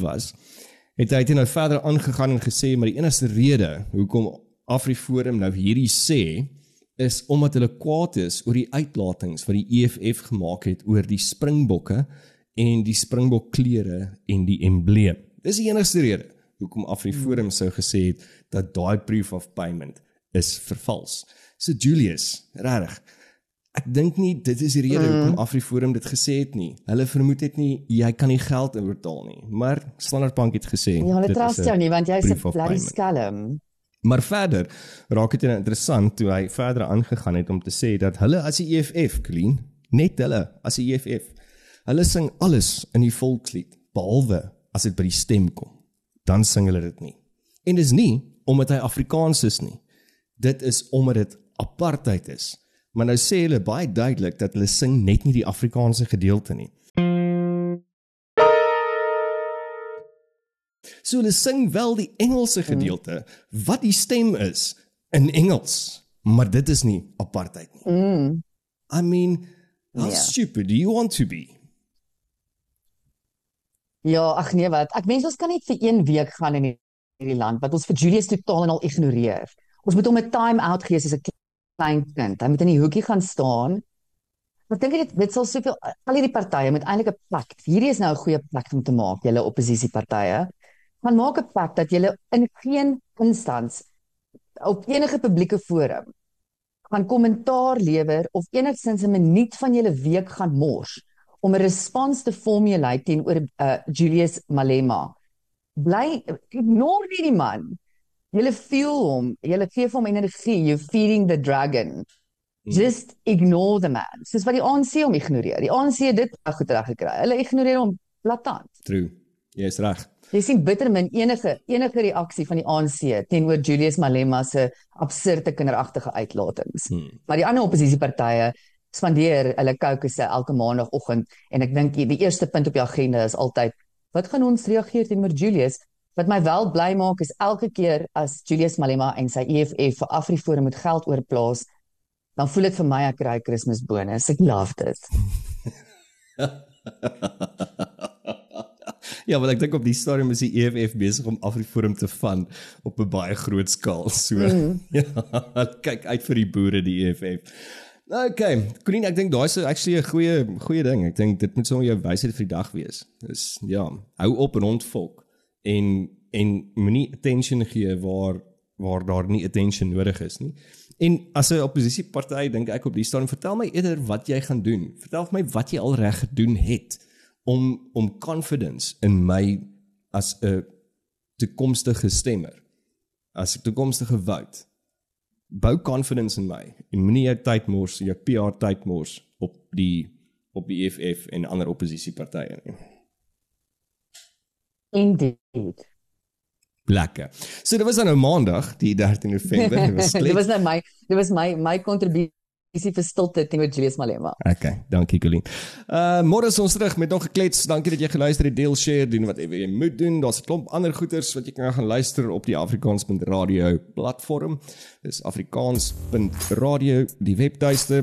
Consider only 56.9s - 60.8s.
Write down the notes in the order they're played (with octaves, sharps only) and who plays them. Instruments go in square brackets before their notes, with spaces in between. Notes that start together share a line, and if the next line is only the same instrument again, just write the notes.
[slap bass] F3
[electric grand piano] A4 A#4 D#5 A#5 D#6